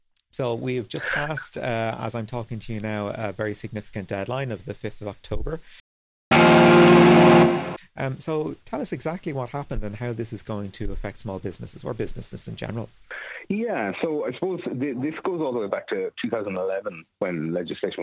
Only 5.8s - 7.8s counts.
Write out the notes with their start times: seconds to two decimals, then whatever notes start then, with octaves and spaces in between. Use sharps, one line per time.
6.32 D#2 F3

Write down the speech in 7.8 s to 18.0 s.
Um, so tell us exactly what happened and how this is going to affect small businesses or businesses in general. Yeah, so I suppose th- this goes all the way back to 2011 when legislation